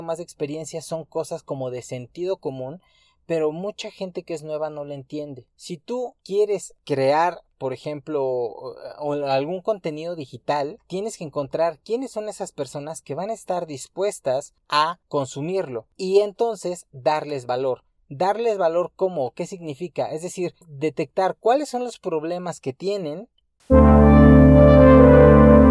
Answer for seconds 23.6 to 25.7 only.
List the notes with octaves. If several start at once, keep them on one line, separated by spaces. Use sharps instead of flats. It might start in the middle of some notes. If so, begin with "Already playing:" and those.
D2 D3 A3 C4 C5
D5
D5
C5
B4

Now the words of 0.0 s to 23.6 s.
más de experiencia son cosas como de sentido común, pero mucha gente que es nueva no lo entiende. Si tú quieres crear, por ejemplo, algún contenido digital, tienes que encontrar quiénes son esas personas que van a estar dispuestas a consumirlo y entonces darles valor. Darles valor como, ¿qué significa? Es decir, detectar cuáles son los problemas que tienen